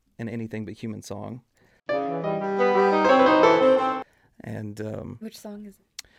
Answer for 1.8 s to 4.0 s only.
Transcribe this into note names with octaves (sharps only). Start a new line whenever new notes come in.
C#3 D5
E3
G3 D#5
G3
B3
G3
D#4
C5
C4 C#5
B4
D#4 C5
E3 A4
C4
C4